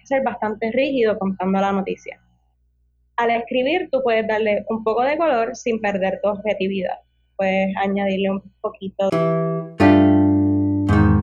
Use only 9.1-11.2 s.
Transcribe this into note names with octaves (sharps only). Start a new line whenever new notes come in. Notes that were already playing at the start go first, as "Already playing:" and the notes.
E3 G4
G2 A3 D4 F4 G4
E2 G#2 D#3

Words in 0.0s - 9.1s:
que ser bastante rígido contando la noticia al escribir tú puedes darle un poco de color sin perder tu objetividad. Puedes añadirle un poquito